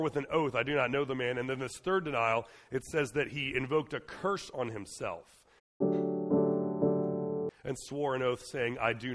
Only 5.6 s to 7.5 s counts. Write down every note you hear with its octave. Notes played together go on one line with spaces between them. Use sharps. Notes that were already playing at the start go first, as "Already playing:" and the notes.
D3 F#3 A3 D4 G4
D3 F#3 A3 D4 G4
D3 F#3 A3 D4 G4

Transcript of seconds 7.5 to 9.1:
and swore an oath saying, I do